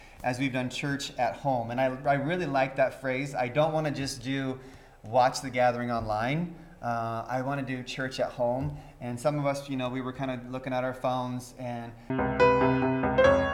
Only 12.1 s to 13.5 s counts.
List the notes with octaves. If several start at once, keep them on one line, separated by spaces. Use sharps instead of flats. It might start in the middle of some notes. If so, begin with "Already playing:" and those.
Already playing: C3
C#2
C3 B4
C3
C3
C#2
C5
F2 C#5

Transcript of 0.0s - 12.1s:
as we've done church at home. And I, I really like that phrase. I don't want to just do watch the gathering online. Uh, I want to do church at home. And some of us, you know, we were kind of looking at our phones and